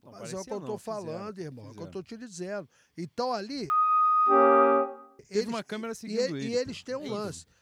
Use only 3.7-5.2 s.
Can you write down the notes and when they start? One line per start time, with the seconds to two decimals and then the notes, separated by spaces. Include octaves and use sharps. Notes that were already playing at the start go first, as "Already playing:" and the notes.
Already playing: D#6
4.29 A#3 C#4 G4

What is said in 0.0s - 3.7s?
Não, Mas é o que eu tô não, fizeram, falando, irmão. É o que eu fizeram. tô te dizendo. Então ali.